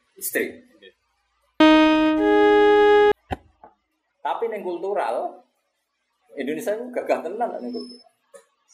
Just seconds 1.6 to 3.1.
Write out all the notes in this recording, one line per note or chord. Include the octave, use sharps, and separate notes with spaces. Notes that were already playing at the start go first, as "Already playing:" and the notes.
Already playing: D#4
G#4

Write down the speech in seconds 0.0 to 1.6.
istri.